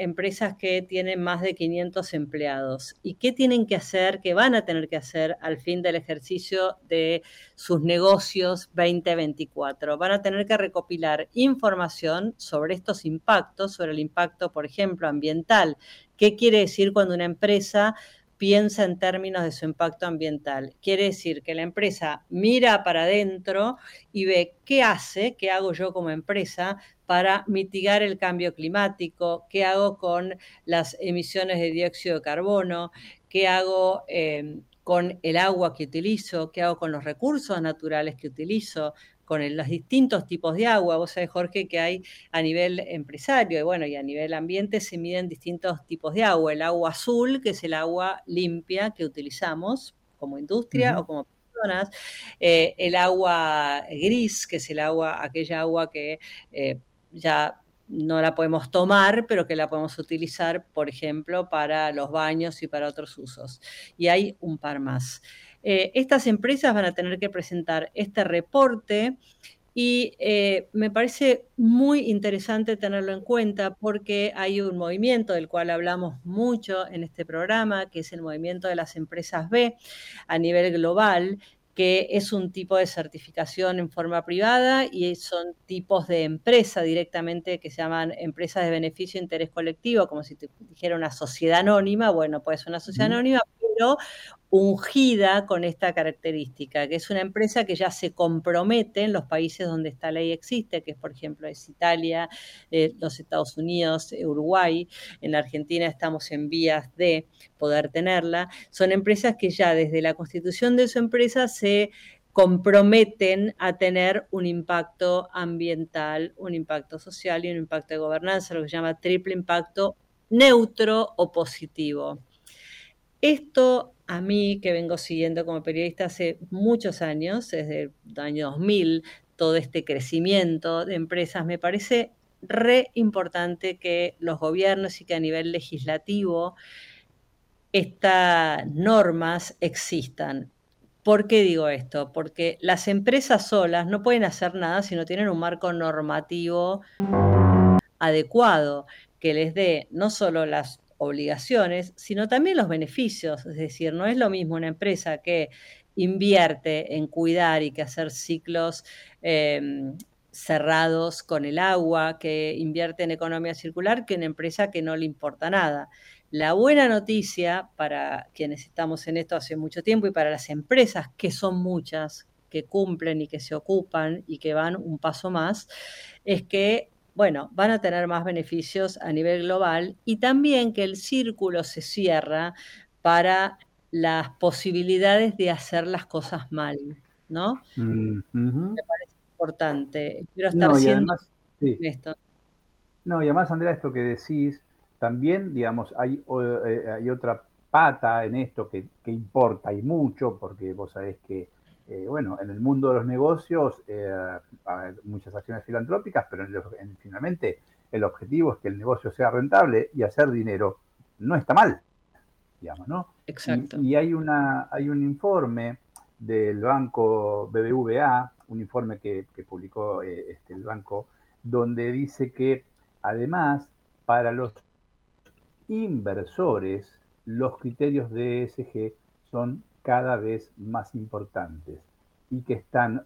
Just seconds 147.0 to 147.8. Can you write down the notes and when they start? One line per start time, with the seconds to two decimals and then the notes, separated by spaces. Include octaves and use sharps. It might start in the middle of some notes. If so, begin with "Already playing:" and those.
Already playing: G3
147.13 G1
147.32 F#2 F#3
147.53 F#2